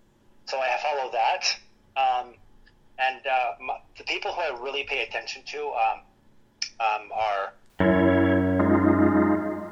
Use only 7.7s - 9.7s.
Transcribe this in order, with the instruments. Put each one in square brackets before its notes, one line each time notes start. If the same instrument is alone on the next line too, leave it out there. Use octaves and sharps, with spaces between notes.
[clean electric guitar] F#2 [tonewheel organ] E4 C#5
[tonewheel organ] G#3 D#4 F4